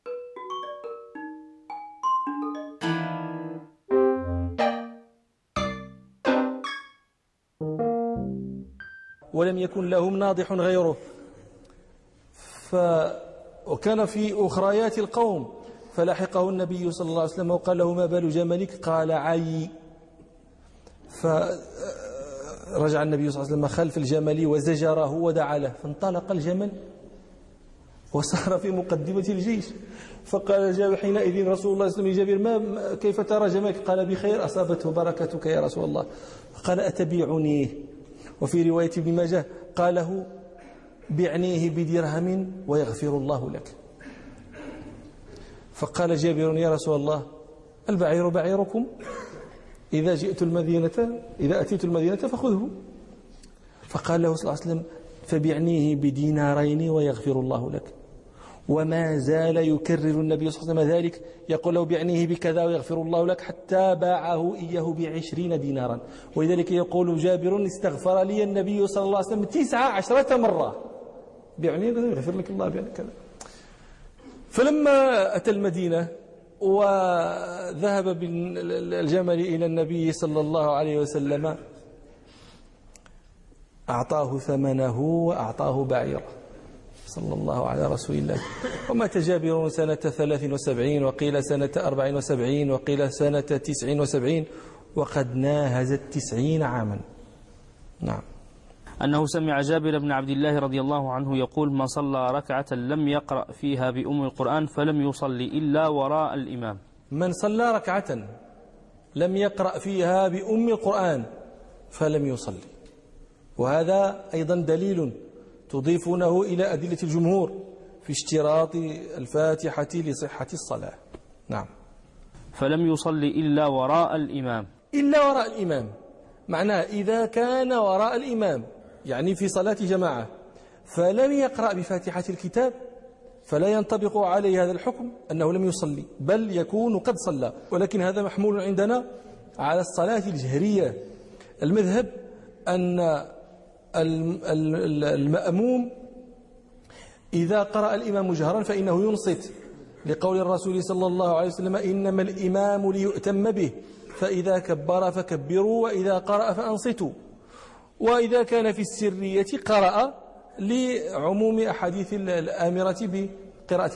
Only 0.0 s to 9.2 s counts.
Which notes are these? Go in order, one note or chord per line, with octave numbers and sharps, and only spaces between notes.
B4
F#4
C#6
D5
A#4
D#4
G#5
C6
D4
A4
D#5
D#3 E3 A#3 B3 D4 E4
C4 G4
F2
A#3 D5 D#5 G5
C2 D5 D6 C7
C4 D4 D#4 G4 B4 C5
C#6 G#6
D#3
A#3
C2
G6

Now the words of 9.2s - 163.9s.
ولم يكن لهم ناضح غيره. ف وكان في أخريات القوم فلحقه النبي صلى الله عليه وسلم وقال له ما بال جملك؟ قال عي. فرجع النبي صلى الله عليه وسلم خلف الجمل وزجره ودعا له فانطلق الجمل وصار في مقدمة الجيش. فقال حينئذ رسول الله صلى الله عليه وسلم ما كيف ترى جملك؟ قال بخير أصابته بركتك يا رسول الله. قال أتبيعني؟ وفي رواية ابن ماجه قاله بعنيه بدرهم ويغفر الله لك. فقال جابر يا رسول الله البعير بعيركم؟ إذا جئت المدينة إذا أتيت المدينة فخذه. فقال له صلى الله عليه وسلم فبعنيه بدينارين ويغفر الله لك. وما زال يكرر النبي صلى الله عليه وسلم ذلك يقول له بعنيه بكذا ويغفر الله لك حتى باعه إياه بعشرين دينارا. ولذلك يقول جابر استغفر لي النبي صلى الله عليه وسلم تسعة عشرة مرة. بعنيه يغفر لك الله بعنيه كذا. فلما أتى المدينة وذهب بالجمل إلى النبي صلى الله عليه وسلم أعطاه ثمنه وأعطاه بعيره. صلى الله على رسول الله. ومات جابر سنة ثلاث وسبعين وقيل سنة أربع وسبعين وقيل سنة تسع وسبعين وقد ناهز التسعين عاما. نعم. أنه سمع جابر بن عبد الله رضي الله عنه يقول من صلى ركعة لم يقرأ فيها بأم القرآن فلم يصلي إلا وراء الإمام. من صلى ركعة لم يقرأ فيها بأم القرآن فلم يصلي. وهذا أيضا دليل تضيفونه إلى أدلة الجمهور في اشتراط الفاتحة لصحة الصلاة. نعم. فلم يصلي إلا وراء الإمام. إلا وراء الإمام. معناه إذا كان وراء الإمام يعني في صلاة جماعة فلم يقرأ بفاتحة الكتاب فلا ينطبق عليه هذا الحكم أنه لم يصلي بل يكون قد صلى. ولكن هذا محمول عندنا على الصلاة الجهرية. المذهب أن المأموم. إذا قرأ الإمام جهرا فإنه ينصت. لقول الرسول صلى الله عليه وسلم إنما الإمام ليؤتم به. فإذا كبر فكبروا وإذا قرأ فأنصتوا. وإذا كان في السرية قرأ لعموم أحاديث الآمرة بقراءة